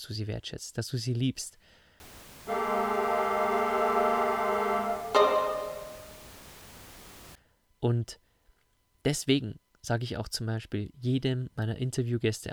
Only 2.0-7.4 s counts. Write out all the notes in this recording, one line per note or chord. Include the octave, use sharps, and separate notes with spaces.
G#3 A#3 G4 A4 F5
C5 D5 D#5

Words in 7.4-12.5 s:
Und deswegen sage ich auch zum Beispiel jedem meiner Interviewgäste